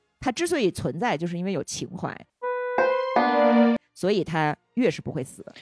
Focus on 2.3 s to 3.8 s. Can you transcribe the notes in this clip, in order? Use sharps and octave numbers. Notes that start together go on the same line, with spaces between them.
B4
C5 C6
A#3 B3 D4 D5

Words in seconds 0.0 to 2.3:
它之所以存在，就是因为有情怀，